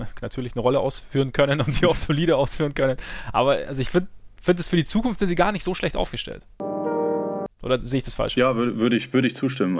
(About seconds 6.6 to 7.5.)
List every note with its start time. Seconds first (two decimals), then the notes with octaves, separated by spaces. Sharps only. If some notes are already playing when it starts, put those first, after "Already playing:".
Already playing: A#1 G#2 D#3 G3
6.84 A#4